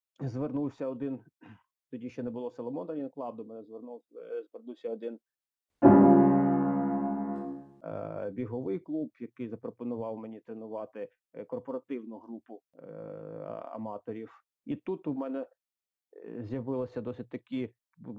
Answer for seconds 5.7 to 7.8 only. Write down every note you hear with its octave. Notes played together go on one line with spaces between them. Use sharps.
C#2 C#3 G3 C#4 F4